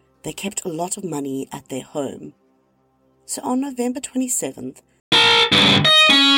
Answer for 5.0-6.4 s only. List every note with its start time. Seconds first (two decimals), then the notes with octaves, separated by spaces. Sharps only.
5.13 A#4 A5
5.52 C#2 G2
5.85 D#5
6.10 C#4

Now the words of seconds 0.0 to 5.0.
they kept a lot of money at their home. So on November 27th,